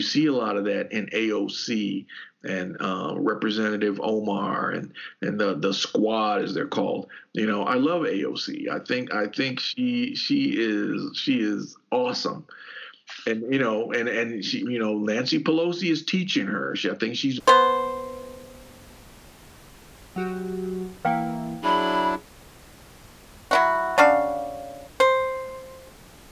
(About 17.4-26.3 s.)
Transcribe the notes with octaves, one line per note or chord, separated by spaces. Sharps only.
B3 C5
F#3 F#4 G4
E3 A#3 E4 B4 F5 G5
F#3 D4 E4 G#4 B5
F#3 E4 F#4
C#3 D4 F#4 F5
C5